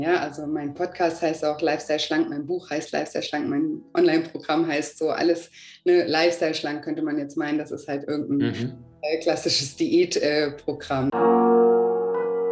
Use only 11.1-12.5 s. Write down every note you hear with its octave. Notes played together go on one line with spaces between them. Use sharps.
A#2 F#3 A#3 C#4
B4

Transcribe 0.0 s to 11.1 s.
Ja, also mein Podcast heißt auch Lifestyle Schlank, mein Buch heißt Lifestyle Schlank, mein Online-Programm heißt so alles. Ne, Lifestyle Schlank könnte man jetzt meinen, das ist halt irgendein mhm. Äh, klassisches Diätprogramm.